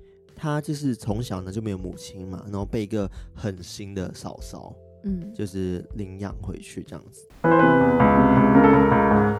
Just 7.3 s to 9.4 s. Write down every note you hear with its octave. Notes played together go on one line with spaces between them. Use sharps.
E3 B4
C5
C3 B4
E2
C#2
C3
C#2
C#3 A#4
A4
C#2 A#4
C#2
G#2